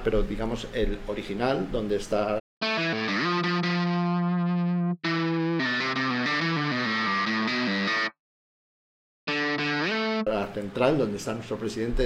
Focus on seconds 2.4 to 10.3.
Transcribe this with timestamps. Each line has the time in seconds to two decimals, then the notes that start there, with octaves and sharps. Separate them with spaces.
2.62 A3
2.77 E3
2.93 A2
3.08 G2
3.23 F3
3.44 F3
3.63 F3
5.05 E3
5.59 C3
5.65 B2
5.80 C3
5.96 C3
6.10 B2
6.26 D3
6.41 E3
6.56 D3
6.71 B2
6.86 A2
7.06 G2
7.26 A2
7.47 B2
7.67 G2
7.87 A2
9.28 D3
9.59 D3
9.89 A3